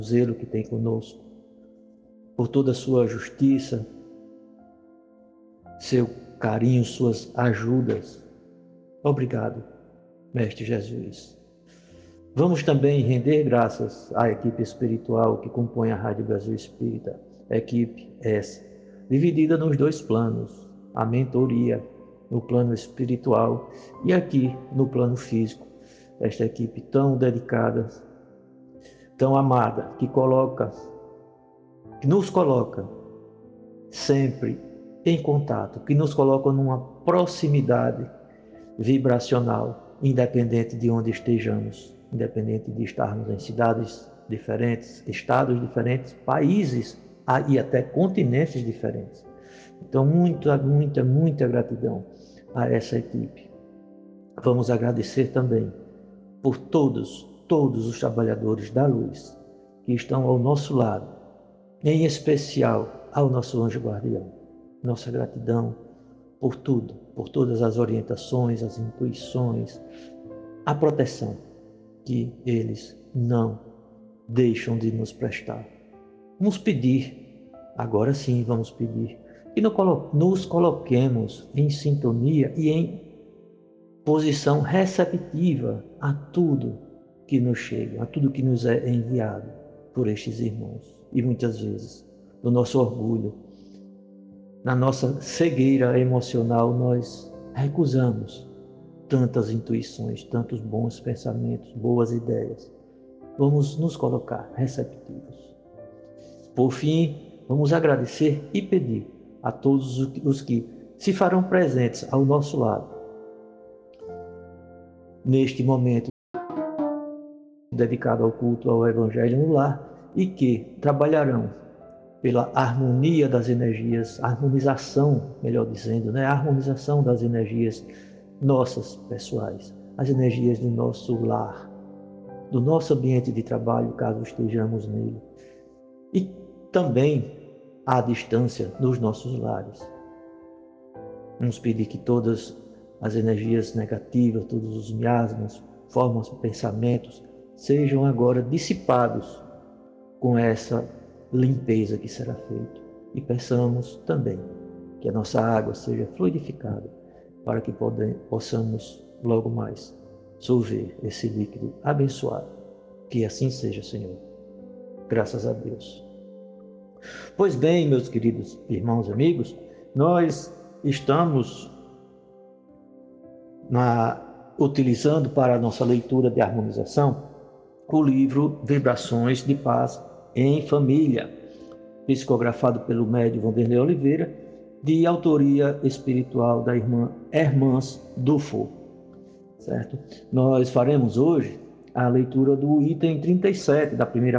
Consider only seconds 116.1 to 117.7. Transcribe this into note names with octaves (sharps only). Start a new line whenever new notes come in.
F4
E4
D#4
D4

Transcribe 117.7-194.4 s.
dedicado ao culto ao Evangelho no lar e que trabalharão pela harmonia das energias, harmonização, melhor dizendo, né? a harmonização das energias nossas pessoais, as energias do nosso lar, do nosso ambiente de trabalho, caso estejamos nele, e também à distância nos nossos lares. Vamos pedir que todas as energias negativas, todos os miasmas, formas, pensamentos, sejam agora dissipados com essa limpeza que será feita. E peçamos também que a nossa água seja fluidificada para que possamos logo mais solver esse líquido abençoado. Que assim seja, Senhor. Graças a Deus. Pois bem, meus queridos irmãos e amigos, nós estamos na, utilizando para a nossa leitura de harmonização o livro Vibrações de Paz em Família, psicografado pelo médium Vanderlei Oliveira, de autoria espiritual da irmã Hermãs Dufo. Certo? Nós faremos hoje a leitura do item 37 da primeira